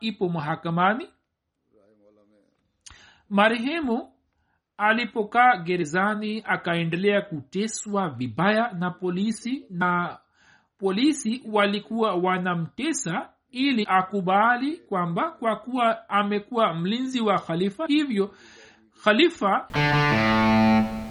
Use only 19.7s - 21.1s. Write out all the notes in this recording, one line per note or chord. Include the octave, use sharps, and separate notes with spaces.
D3
D3
A2